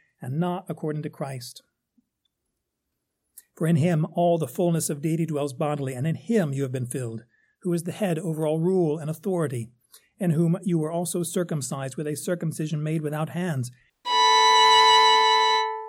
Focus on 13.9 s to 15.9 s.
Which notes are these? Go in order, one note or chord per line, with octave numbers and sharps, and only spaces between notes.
A4 B5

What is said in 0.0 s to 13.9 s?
and not according to Christ. For in him all the fullness of deity dwells bodily, and in him you have been filled, who is the head over all rule and authority in whom you were also circumcised with a circumcision made without hands,